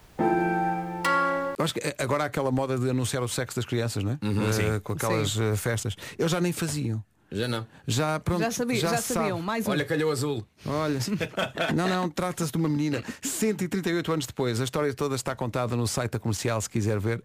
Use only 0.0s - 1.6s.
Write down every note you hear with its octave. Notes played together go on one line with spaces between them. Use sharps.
F3 E4 A4 G5
C#4 C#5